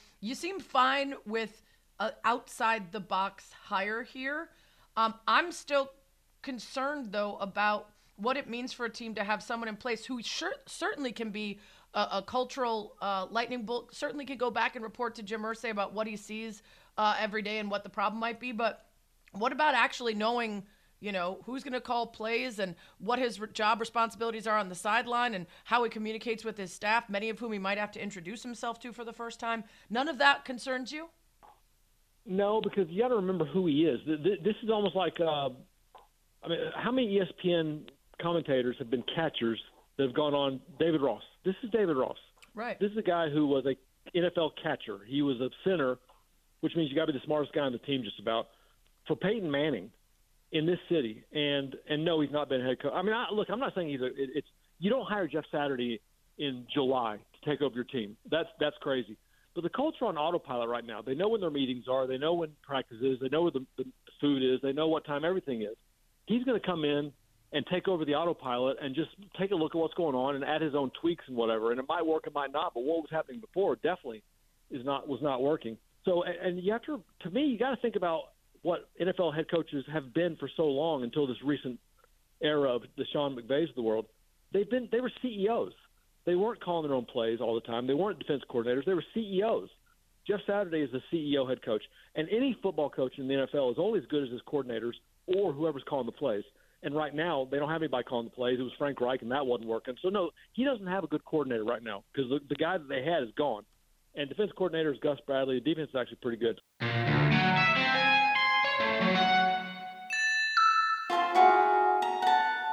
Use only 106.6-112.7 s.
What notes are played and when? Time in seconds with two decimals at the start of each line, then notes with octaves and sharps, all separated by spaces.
106.82 A#2
107.06 D2
107.32 F#3
107.57 E5
107.76 C4
107.95 G#5
108.36 C6
108.64 C#5
108.80 A3
109.01 F#3
109.15 F#5
110.10 A6 E7
110.57 E6
111.10 F4 C5 G#5 C6
111.35 E4 F#4 G#4 F5
112.02 A#5
112.22 F#5 A5